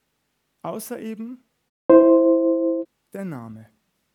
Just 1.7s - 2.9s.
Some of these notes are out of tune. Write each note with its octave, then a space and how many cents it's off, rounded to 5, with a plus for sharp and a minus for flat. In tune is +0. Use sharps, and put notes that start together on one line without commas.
E4 +0 C5 +0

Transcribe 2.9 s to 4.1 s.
der Name.